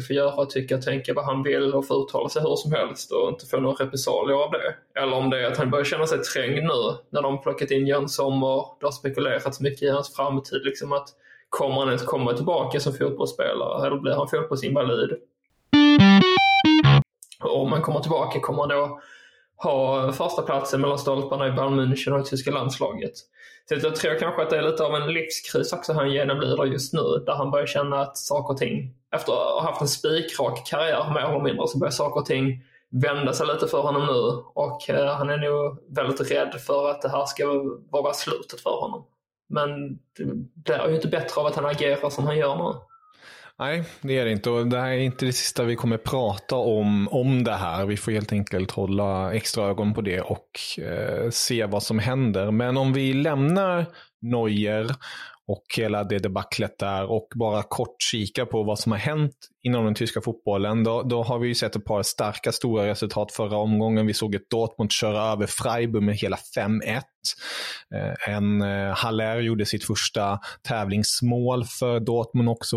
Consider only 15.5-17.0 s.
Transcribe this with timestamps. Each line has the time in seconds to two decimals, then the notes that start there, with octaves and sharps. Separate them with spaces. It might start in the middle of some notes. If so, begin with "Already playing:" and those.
15.74 D4
16.00 G3
16.21 F#4
16.37 G5
16.65 D#4
16.84 C#2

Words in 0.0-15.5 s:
få göra och tycka och tänka vad han vill och få uttala sig hur som helst och inte få några repressalier av det. Eller om det är att han börjar känna sig trängd nu när de plockat in Jens Sommer. Det har spekulerats mycket i hans framtid. Liksom att kommer han ens komma tillbaka som fotbollsspelare eller blir han fotbollsinvalid?